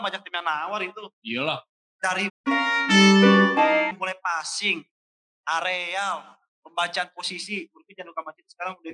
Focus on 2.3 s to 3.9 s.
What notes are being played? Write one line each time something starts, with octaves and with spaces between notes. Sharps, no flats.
C#4 A#4 F5
G3 D#4 A4
C#4 F#4 B4 D5
A#3 D#4 E4 D#5 A5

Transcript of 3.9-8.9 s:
mulai passing areal pembacaan posisi berarti Gianluca Mancini sekarang udah